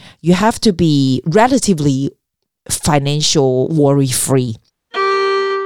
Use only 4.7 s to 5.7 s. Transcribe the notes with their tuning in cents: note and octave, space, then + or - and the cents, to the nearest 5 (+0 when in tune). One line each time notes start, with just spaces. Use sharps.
G4 -5 A#4 -30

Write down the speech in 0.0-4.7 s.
you have to be relatively financial worry free，